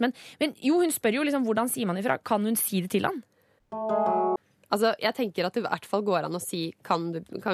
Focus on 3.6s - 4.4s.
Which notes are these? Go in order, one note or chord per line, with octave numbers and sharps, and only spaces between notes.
A3
G#3
F#3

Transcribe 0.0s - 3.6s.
Men, men jo, hun spør jo liksom hvordan sier man ifra. Kan hun si det til han?